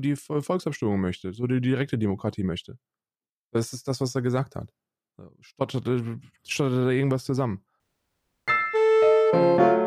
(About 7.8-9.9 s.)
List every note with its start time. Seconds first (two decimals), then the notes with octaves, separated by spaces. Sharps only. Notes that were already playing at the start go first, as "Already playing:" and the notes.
8.48 E6 A6 C7
8.74 A4
9.02 D#5
9.33 C#3 F3 C5
9.58 F#3 A3 F4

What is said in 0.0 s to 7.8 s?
die Volksabstimmung möchte, so die direkte Demokratie möchte. Das ist das, was er gesagt hat. Stotterte, stotterte irgendwas zusammen.